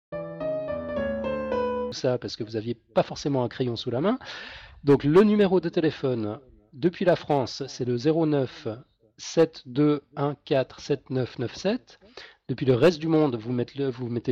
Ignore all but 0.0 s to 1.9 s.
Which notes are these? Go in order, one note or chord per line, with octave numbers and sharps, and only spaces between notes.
E3 D5
C#3 D#5
E2 D5
D5
D2 C#5
D3 C5
D2 B4